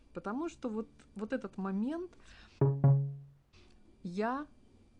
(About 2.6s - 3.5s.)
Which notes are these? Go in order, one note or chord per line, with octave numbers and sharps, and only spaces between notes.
C#3
C#3